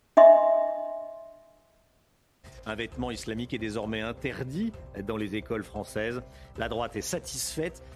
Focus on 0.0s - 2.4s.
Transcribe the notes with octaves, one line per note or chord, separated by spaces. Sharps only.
D4 D#5 E5 C6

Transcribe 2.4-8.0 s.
un vêtement islamique, est désormais interdit dans les écoles françaises. La droite est satisfaite.